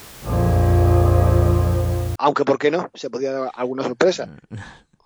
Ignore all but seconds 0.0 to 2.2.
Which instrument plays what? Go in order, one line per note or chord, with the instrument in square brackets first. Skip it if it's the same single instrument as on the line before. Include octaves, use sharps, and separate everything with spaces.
[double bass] A#1 F2